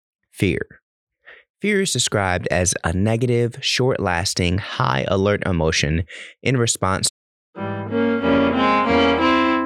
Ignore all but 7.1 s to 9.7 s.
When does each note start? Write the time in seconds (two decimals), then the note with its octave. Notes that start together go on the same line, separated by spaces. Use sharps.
7.57 G#2 E3 G3
7.89 A#3 C#4
8.22 F2 C#3 E3 G3 A#3 C#4
8.54 G#3 C4
8.87 E2 E3 G3 A#3 C#4
9.20 C4 E4